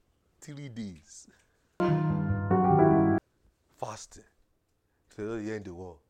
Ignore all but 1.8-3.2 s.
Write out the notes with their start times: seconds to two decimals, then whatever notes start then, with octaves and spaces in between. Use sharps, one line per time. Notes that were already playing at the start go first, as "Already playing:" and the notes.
Already playing: F#3 D#4 F4
1.88 D#3
2.10 G2
2.30 G2
2.50 F#3 F#4
2.64 G4
2.70 D#3
2.79 E4 F#4
2.91 G2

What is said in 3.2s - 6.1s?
Fasting. So you end the war.